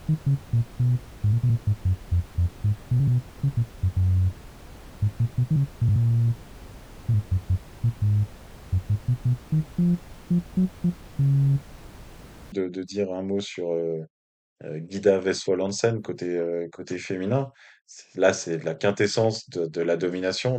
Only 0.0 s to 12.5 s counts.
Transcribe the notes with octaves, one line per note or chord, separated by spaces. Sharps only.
D#3
C#3
A#2
B2
G#2
A#2
B2
A#2
G#2
F#2
F2
F2
G#2
B2
C#3
B2
C#3
A#2
F#2
F#2
G#2
A#2
B2
D#3
C#3
A#2
G#2
A#2
A#2
G#2
F#2
F#2
A#2
G#2
F#2
G#2
B2
B2
D#3
F3
F3
F#3
F3
C#3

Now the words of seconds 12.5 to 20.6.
de, dire un mot sur euh, euh, Guida Vesvold Hansen côté, euh, côté féminin. Là, c'est la quintessence de, de la domination.